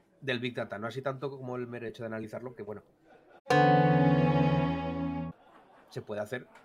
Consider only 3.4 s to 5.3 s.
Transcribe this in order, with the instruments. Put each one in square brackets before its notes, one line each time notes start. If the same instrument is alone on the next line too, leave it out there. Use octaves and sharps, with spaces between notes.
[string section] E2 C#4 [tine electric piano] D3 C5 [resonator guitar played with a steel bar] B3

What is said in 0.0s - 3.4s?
del Big Data. No así tanto como el mero hecho de analizarlo, que bueno,